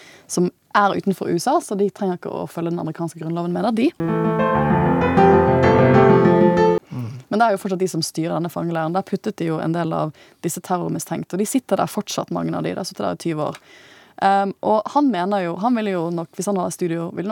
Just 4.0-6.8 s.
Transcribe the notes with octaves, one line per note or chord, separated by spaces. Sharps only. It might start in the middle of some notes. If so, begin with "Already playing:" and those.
Already playing: E3
A3
A3
A3 C5
D2
F2
F1
F1 B4
F2 G4
F2
C3
G1 A4
C3
A3 G4
F3
F3
F3
A4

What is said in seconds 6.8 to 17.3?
Mm. Men det er jo fortsatt de som styrer denne fangeleiren. Der puttet de jo en del av disse terrormistenkte, og de sitter der fortsatt, mange av de. De sitter der i 20 år. Um, og han mener jo, han ville jo nok, hvis han var i studio, ville